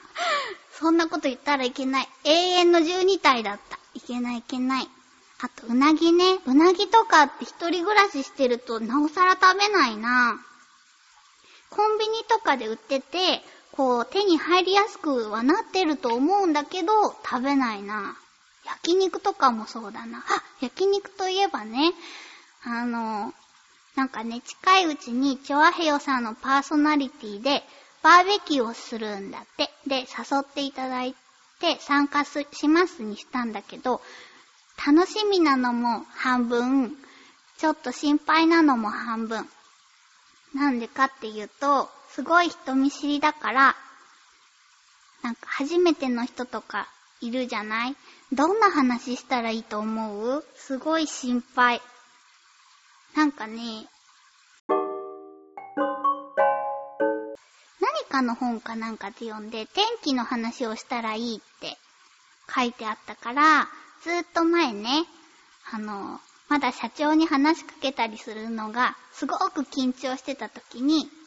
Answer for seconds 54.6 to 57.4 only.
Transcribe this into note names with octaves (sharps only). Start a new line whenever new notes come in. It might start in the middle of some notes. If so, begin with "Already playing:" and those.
D#4 G4 A#4 D#5 F#5 D6
G5
D4 C5 C#5 C6 D#6
C#6
C#5 D#5 F5 G#5 B5 C6
D#4 A4 C#5